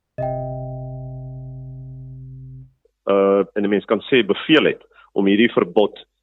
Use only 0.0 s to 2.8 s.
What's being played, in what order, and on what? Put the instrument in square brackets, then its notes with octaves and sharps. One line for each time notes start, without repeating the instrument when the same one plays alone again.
[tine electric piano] G1 C3 [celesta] D#5 E5 G5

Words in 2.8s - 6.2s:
uh en 'n mens kan sê beveel het om hierdie verbod